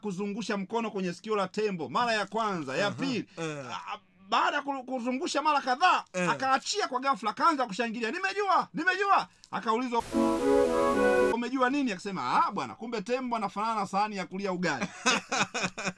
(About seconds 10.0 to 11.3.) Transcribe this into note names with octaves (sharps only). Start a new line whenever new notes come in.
A#3 C#4 E4
C#4 G#4 B4
B3 E4 G#4 C#5
G#3 C#4 F#4 B4